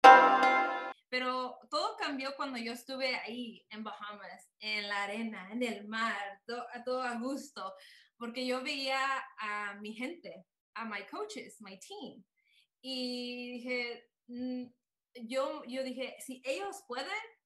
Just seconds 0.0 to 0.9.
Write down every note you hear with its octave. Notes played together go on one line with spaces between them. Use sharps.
G3 C4 F4
F4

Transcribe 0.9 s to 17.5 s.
Pero todo cambió cuando yo estuve ahí en Bahamas, en la arena, en el mar, a todo a gusto, porque yo veía a mi gente, a my coaches, my team. Y dije, mm, yo, yo dije, si ellos pueden,